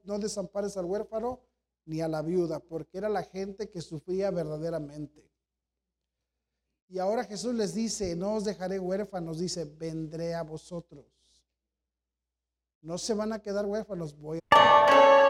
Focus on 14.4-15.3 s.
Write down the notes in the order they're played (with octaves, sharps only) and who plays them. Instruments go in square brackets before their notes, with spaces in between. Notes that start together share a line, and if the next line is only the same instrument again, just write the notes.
[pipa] A3 A5 [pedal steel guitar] D5
[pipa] C#4 F#4 A4 [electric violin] C#5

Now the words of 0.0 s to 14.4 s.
no desampares al huérfano ni a la viuda, porque era la gente que sufría verdaderamente. Y ahora Jesús les dice, no os dejaré huérfanos, dice, vendré a vosotros. No se van a quedar huérfanos, voy